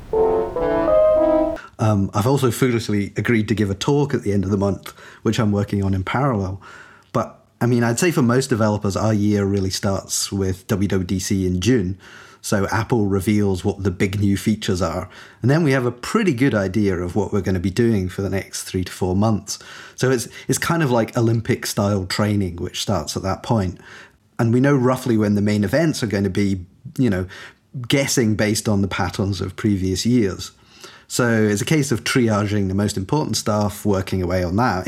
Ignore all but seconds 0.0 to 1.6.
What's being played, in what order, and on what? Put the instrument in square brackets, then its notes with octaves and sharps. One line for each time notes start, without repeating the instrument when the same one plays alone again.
[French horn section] C3 F3 F#3 [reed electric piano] A4
[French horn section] A2 D3 E3 [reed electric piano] B4
[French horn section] C5 [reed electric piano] D#5
[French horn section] C4 D#4 E4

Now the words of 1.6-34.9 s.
Um, I've also foolishly agreed to give a talk at the end of the month, which I'm working on in parallel. But I mean, I'd say for most developers, our year really starts with WWDC in June. So Apple reveals what the big new features are. And then we have a pretty good idea of what we're going to be doing for the next three to four months. So it's, it's kind of like Olympic style training, which starts at that point. And we know roughly when the main events are going to be, you know, guessing based on the patterns of previous years. So it's a case of triaging the most important stuff, working away on that.